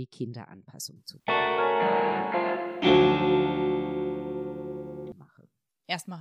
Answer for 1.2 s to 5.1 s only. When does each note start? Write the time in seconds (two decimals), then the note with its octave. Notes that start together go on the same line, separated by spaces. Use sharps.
1.28 A3 F#4 A#4 A5
1.58 C#4 A#4
1.82 A2 F#3 G3
2.34 F3 F4 E5 F5
2.82 D2 F3 F#3 D4 D#4